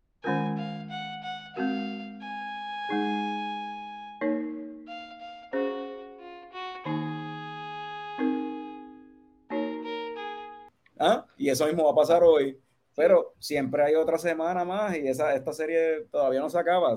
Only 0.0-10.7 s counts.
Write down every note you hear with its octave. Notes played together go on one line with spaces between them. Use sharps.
D#3 G#3 C#4 F4 A#4 G#5
F5
F#5
F#5
G#3 C4 F#4 A#4 F5
G#5
G#3 D#4 G#4
A#3 D#4 A#4 C#5
F5
F5
C#4 F#4 G#4 C5
F4
F#4
D#3 A#3 D#4 G#4
C4 D#4 A#4
A#3 D#4 F#4 A#4 C#5
A#4
G#4